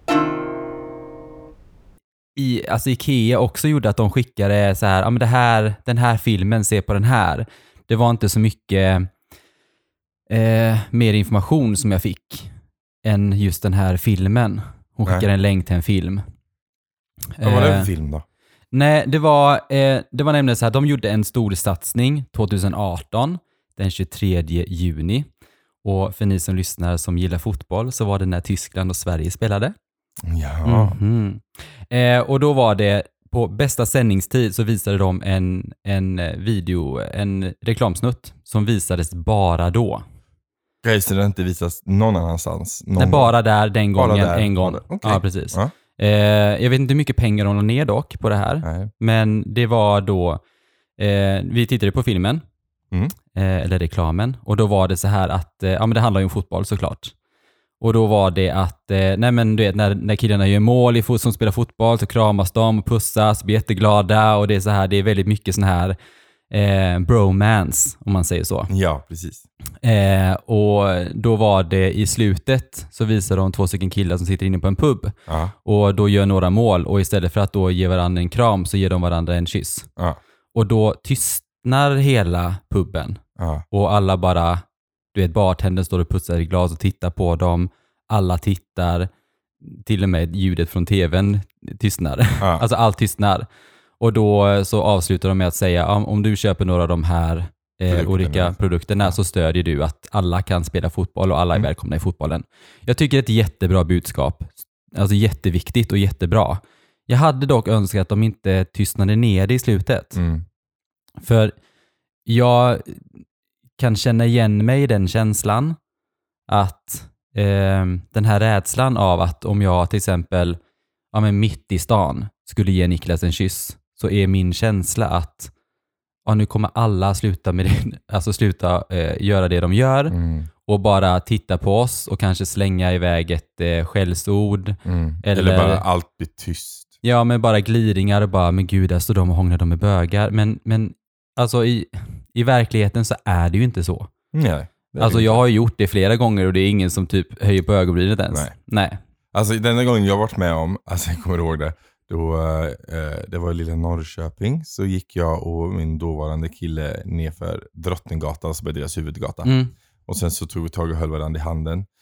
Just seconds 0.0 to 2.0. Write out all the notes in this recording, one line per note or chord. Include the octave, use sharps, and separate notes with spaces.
C3 D#3 G3 D4 F4 E5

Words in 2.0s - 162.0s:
i, alltså Ikea också gjorde att de skickade så här, ja men det här, den här filmen, se på den här. Det var inte så mycket eh, mer information som jag fick än just den här filmen. Hon Nej. skickade en länk till en film. Vad var det Eh, för film då? Nej, det var, eh, det var nämligen så här, de gjorde en stor satsning 2018, den 23 juni. Och för ni som lyssnar som gillar fotboll så var det när Tyskland och Sverige spelade. Ja. Mhm. Eh, och då var det, på bästa sändningstid så visade de en, en eh, video, en reklamsnutt som visades bara då. Okej, så det inte visas någon annanstans? Någon Nej, bara där, den gången, där, en gång. Okej. Ja, precis. Ja. Eh, jag vet inte hur mycket pengar de la ner dock på det här. Nej. Men det var då, eh, vi tittade på filmen, Mm. eh, eller reklamen, och då var det så här att, eh, ja men det handlar ju om fotboll såklart. Och då var det att, eh, nej men du vet när, när killarna gör mål i fot, som spelar fotboll så kramas de och pussas, blir jätteglada och det är så här, det är väldigt mycket sån här eh, bromance, om man säger så. Ja, precis. Eh, och då var det i slutet så visar de två stycken killar som sitter inne på en pub Ja. och då gör några mål och istället för att då ge varandra en kram så ger de varandra en kyss. Ja. Och då tystnar hela puben Ja. och alla bara, du vet bartendern står och putsar i glas och tittar på dem. Alla tittar, till och med ljudet från tvn tystnar. Alltså allt tystnar. Och då så avslutar de med att säga, om, du köper några av de här eh, olika produkterna så stödjer du att alla kan spela fotboll och alla är Mm. välkomna i fotbollen. Jag tycker det är ett jättebra budskap. Alltså jätteviktigt och jättebra. Jag hade dock önskat att de inte tystnade ner det i slutet. Mm. För jag kan känna igen mig i den känslan att eh, den här rädslan av att om jag till exempel ja, men mitt i stan skulle ge Niklas en kyss så är min känsla att ja, nu kommer alla sluta, med det, alltså sluta eh, göra det de gör Mm. och bara titta på oss och kanske slänga iväg ett eh, skällsord. Mm. Eller- Eller, bara allt blir tyst. Ja, men bara gliringar och bara, men gud, där står de och hånglar, de är bögar. Men, men alltså i, i verkligheten så är det ju inte så. Nej. Alltså jag har gjort det flera gånger och det är ingen som typ höjer på ögonbrynet ens. Nej. Nej. Alltså den enda gången jag varit med om, alltså jag kommer ihåg det, då, eh, det var i lilla Norrköping, så gick jag och min dåvarande kille nerför Drottninggatan, är deras huvudgata. Mm. Och sen så tog vi tag och höll varandra i handen.